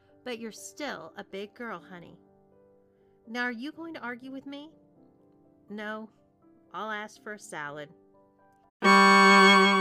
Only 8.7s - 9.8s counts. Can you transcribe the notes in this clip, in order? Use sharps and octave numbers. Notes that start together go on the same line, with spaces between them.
G3 C#6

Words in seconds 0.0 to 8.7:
But you're still a big girl, honey. Now, are you going to argue with me? No, I'll ask for a salad.